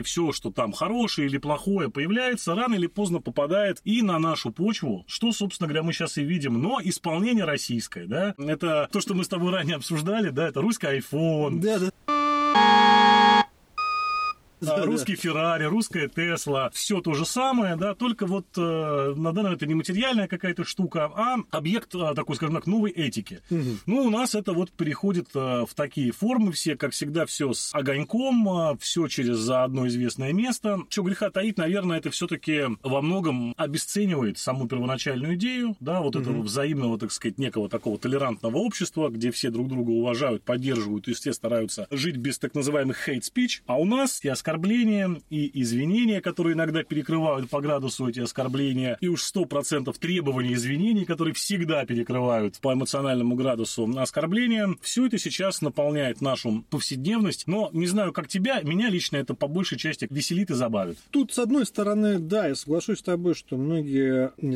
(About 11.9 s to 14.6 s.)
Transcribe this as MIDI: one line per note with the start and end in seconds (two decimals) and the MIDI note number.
12.08 12.54 62
12.55 13.41 56
12.55 13.41 58
12.55 13.41 80
12.55 13.41 85
13.78 14.31 87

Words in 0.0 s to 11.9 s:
все, что там хорошее или плохое появляется, рано или поздно попадает и на нашу почву, что, собственно говоря, мы сейчас и видим. Но исполнение российское, да, это то, что мы с тобой ранее обсуждали, да, это русский iPhone, да, да,